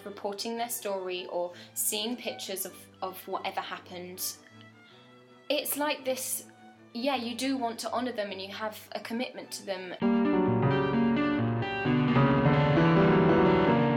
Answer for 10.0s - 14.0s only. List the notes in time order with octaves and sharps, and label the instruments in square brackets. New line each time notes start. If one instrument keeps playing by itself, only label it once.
[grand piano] G3 [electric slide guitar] A#3
[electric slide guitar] D4
[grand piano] F#3
[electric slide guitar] A#2
[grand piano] C#3
[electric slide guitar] G4
A#3
D4
A#2
G4
[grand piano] B2 [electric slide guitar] D3
[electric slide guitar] A#3
[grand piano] C#3
[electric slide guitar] E2
[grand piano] D3
[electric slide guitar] D4
[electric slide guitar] D3 [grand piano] E3
[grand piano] G3 [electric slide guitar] A#3
[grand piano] F#3
[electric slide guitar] E2
[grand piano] E3
F#3
[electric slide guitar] D4
[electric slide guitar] C#3 [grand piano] A#3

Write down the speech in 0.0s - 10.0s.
reporting their story or seeing pictures of, of whatever happened. It's like this yeah, you do want to honour them and you have a commitment to them